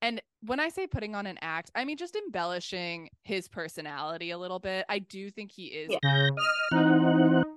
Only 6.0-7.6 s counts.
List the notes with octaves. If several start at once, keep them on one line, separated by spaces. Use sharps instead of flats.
C#3 G6 A#6
D#5 F6
E3 C4 D#4 F#5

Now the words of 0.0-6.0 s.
And when I say putting on an act, I mean just embellishing his personality a little bit. I do think he is Yeah.